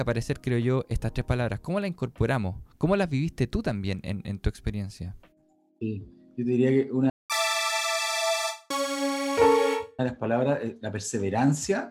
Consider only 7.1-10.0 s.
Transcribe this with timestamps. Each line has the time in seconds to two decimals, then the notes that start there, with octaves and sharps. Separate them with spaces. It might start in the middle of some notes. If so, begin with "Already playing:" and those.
7.30 E5 A5 D6
8.70 C#4 C#6
9.37 A4 A#4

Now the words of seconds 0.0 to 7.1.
aparecer, creo yo, estas tres palabras. ¿Cómo las incorporamos? ¿Cómo las viviste tú también en, tu experiencia? Sí, yo diría que una